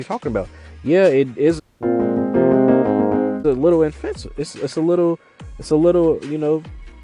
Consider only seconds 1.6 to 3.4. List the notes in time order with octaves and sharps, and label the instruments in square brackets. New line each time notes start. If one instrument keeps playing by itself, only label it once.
[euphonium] A#2 [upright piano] C4 F4
[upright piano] G#3 C4
G#3 C4
[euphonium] C3 [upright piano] F3 A#3
[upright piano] G#3 C4
A#3 D#4
[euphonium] G#2 [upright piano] C4
[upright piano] A#3
G#3 C4